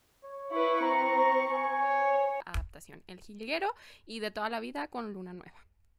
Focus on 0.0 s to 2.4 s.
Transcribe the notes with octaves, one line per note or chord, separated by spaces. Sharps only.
C#5
E4 B4 C#6
C4 A#5 C#6
G#5
C#5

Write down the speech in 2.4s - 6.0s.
adaptación, El Jilguero y de toda la vida con Luna Nueva.